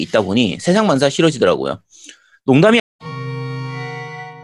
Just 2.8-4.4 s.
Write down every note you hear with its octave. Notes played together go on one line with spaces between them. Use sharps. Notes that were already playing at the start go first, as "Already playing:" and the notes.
C3 D#3 A#4 C#6
F#5 B6